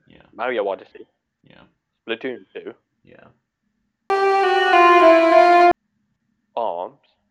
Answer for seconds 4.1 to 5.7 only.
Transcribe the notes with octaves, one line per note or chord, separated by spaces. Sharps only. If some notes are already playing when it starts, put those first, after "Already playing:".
Already playing: G4
F#4
F4
E4
F4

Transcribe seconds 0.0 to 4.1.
yeah, Mario Odyssey. yeah, Splatoon 2. yeah,